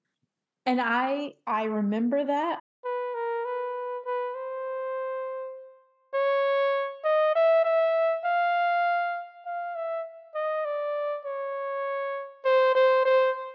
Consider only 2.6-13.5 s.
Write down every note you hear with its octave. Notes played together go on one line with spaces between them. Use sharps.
B4
A#4
B4
B4
C5
C#5
D#5
E5
E5
F5
F5
E5
D#5
D5
C#5
C5
C5
C5